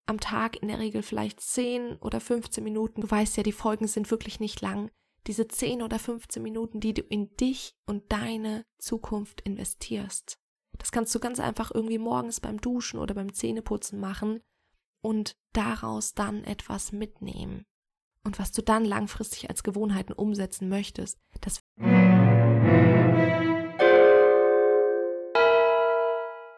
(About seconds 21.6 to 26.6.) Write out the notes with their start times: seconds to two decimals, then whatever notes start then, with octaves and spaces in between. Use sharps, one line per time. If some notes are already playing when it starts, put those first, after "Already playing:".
21.80 A#2 F#3 B3
22.14 A#2 C#3
22.60 G#2 B2 E3 F3
23.14 E4
23.79 F4 G#4 C5 D5 F#5
25.35 A#4 E5 G#5 B5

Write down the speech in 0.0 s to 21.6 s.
am Tag in der Regel vielleicht 10 oder 15 Minuten. Du weißt ja, die Folgen sind wirklich nicht lang. Diese 10 oder 15 Minuten, die du in dich und deine Zukunft investierst. Das kannst du ganz einfach irgendwie morgens beim Duschen oder beim Zähneputzen machen und daraus dann etwas mitnehmen. Und was du dann langfristig als Gewohnheiten umsetzen möchtest, das